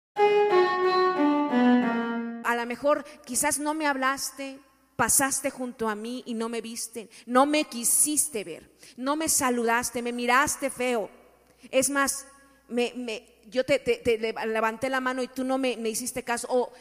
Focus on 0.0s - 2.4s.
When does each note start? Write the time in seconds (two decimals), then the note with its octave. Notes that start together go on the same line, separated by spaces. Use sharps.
0.17 G#4
0.51 F#4
0.84 F#4
1.17 D4
1.50 B3
1.83 A#3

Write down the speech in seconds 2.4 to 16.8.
a lo mejor quizás no me hablaste, pasaste junto a mí y no me viste, no me quisiste ver, no me saludaste, me miraste feo. Es más, me, me- yo te, levanté la mano y tú no me, me hiciste caso. O